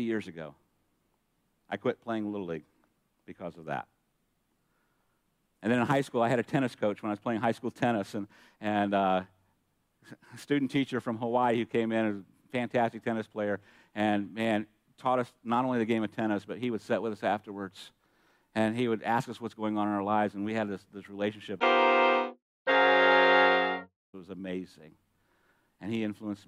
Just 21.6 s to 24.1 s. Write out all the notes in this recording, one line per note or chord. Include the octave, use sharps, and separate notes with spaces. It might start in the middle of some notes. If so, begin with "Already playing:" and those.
B3 D#4 F4 G4 A#4 C5
F#2 F#3 G#4 A#4 C5 F5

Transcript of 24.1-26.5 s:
It was amazing. And he influenced